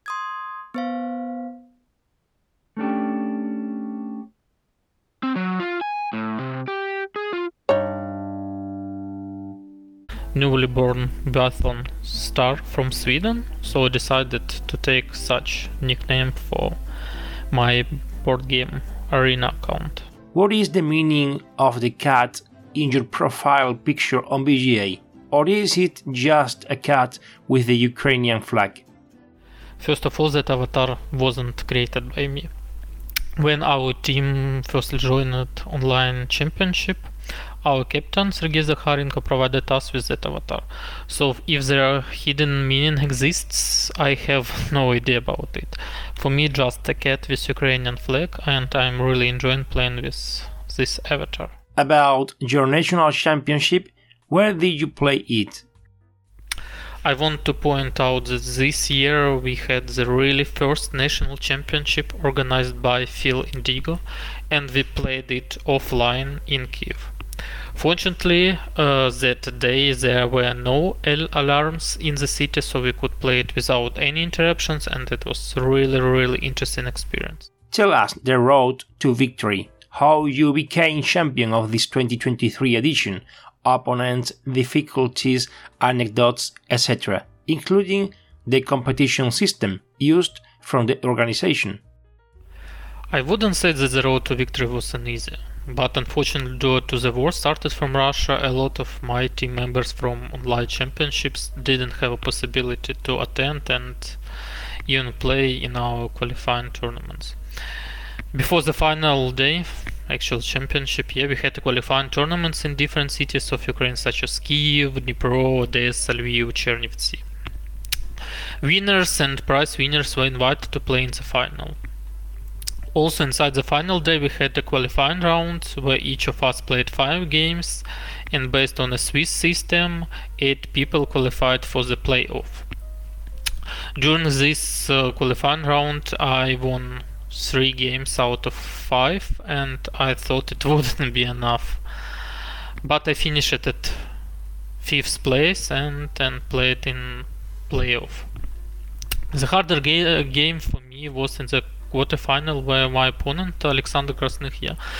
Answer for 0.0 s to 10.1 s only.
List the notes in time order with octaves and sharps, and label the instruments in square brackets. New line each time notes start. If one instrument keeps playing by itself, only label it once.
[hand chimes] C6 D#6 G#6
B3 C5 F5
[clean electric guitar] A3 C#4 D4 G4
[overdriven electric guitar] C4
F#3
F4
G#5
A2
C3
G4
G#4
F4
[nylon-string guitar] G2 [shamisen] D#4 C#5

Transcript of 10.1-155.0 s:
newly born biathlon star from Sweden. So I decided to take such nickname for my Board Game Arena account. What is the meaning of the cat in your profile picture on BGA? Or is it just a cat with the Ukrainian flag? First of all, that avatar wasn't created by me. When our team first joined online championship, our captain Sergei Zakharenko provided us with that avatar. So if there hidden meaning exists, I have no idea about it. For me, just a cat with Ukrainian flag, and I'm really enjoying playing with this avatar. About your national championship, where did you play it? I want to point out that this year we had the really first national championship organized by Phil Indigo and we played it offline in Kiev. Fortunately, uh, that day there were no L alarms in the city, so we could play it without any interruptions, and it was really, really interesting experience. Tell us the road to victory, how you became champion of this 2023 edition, opponents, difficulties, anecdotes, etc., including the competition system used from the organization. I wouldn't say that the road to victory was an easy, but unfortunately, due to the war started from Russia, a lot of my team members from online championships didn't have a possibility to attend and even play in our qualifying tournaments. Before the final day, actual championship, yeah, we had the qualifying tournaments in different cities of Ukraine, such as Kiev, Dnipro, Odessa, Lviv, Chernivtsi. Winners and prize winners were invited to play in the final. Also, inside the final day, we had a qualifying round where each of us played five games, and based on a Swiss system, eight people qualified for the playoff. During this uh, qualifying round, I won three games out of five, and I thought it wouldn't be enough. But I finished at fifth place and then played in playoff. The harder ga- game for me was in the quarterfinal where my opponent Alexander Krasnykhya